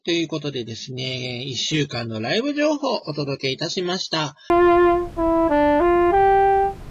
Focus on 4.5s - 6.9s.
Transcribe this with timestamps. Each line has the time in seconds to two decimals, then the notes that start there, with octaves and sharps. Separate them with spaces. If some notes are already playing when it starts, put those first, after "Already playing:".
Already playing: F4
5.18 E4
5.49 D4
5.80 F4
6.12 G4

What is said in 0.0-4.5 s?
ということでですね、1週間のライブ情報をお届けいたしました。